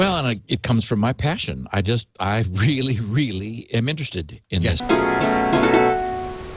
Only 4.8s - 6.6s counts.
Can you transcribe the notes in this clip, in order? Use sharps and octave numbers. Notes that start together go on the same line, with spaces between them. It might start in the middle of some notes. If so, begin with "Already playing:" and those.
Already playing: B3
B2 F#3 A3 C#4 F4 G#4
B2 F#3 A3 C#4
B2 F#3 A3 C#4 F4 G#4
F#4 A4
F#4 A4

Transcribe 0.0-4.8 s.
Well, and I, it comes from my passion. I just, I really, really am interested in Yes.